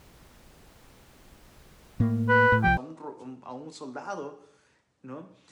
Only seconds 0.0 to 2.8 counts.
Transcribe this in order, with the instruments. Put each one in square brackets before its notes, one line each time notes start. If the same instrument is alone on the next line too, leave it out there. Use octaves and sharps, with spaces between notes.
[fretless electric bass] A2 A#3
[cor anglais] B4
[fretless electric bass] A2
[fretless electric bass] C2 F3 [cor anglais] G5